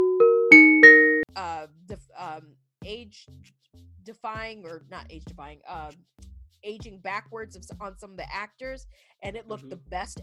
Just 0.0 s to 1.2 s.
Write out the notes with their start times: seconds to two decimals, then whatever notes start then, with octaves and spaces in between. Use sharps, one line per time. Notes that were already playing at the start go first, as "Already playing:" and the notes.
Already playing: F#4
0.20 A#4
0.51 D#4 C#7
0.83 A#4 A#6